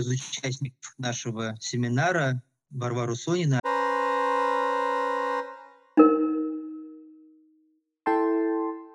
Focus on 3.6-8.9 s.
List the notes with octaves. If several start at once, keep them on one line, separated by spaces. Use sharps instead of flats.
C#4 B4 C5 A#5
D#4 A#4
E4 A4 G5 A5 C6